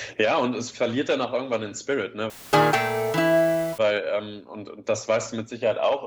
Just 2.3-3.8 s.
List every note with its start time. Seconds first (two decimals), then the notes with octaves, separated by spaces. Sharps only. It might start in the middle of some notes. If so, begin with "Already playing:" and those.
2.53 A#2 D#3 G#4 D5 G#5
2.73 A#2 A3 A4 G5
3.14 E3 E4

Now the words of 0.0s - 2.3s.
ja, und es verliert dann auch irgendwann den Spirit, ne?